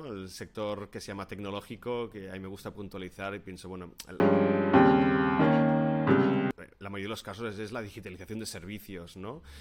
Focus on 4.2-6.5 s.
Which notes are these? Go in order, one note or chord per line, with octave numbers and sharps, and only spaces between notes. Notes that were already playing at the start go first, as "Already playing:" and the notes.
Already playing: G2 F3 G#3 C#4 G4
D#2 C#3 G3 C4
D#3 A#3 C#4
C#2 C3 G3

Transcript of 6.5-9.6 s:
la mayoría de los casos es, la digitalización de servicios, ¿no?